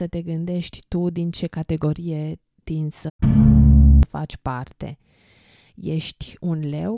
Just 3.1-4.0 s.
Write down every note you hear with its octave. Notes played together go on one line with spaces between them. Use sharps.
C#2 A2